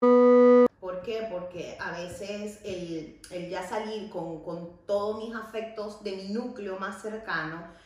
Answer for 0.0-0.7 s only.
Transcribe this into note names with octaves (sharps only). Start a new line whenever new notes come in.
B3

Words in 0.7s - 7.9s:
¿Por qué? Porque a veces el, el ya salir con, con todos mis afectos de mi núcleo más cercano,